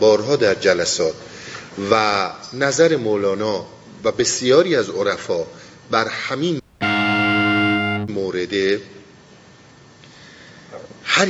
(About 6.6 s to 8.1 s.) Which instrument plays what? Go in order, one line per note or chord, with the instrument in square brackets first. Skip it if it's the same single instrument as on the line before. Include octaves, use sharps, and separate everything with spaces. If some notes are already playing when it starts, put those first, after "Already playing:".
[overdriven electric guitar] G#2 [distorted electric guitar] D#4 F#5 [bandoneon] F5